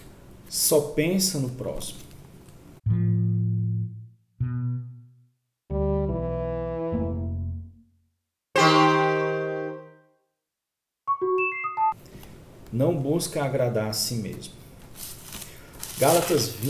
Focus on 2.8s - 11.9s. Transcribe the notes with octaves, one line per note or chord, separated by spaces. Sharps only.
A2 F3
B2
D2 G3
B1 E3
F1 A3 A#3
D#3 G4 C5
C#6
F#4
E7
C7
D#6
A5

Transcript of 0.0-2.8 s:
Só pensa no próximo.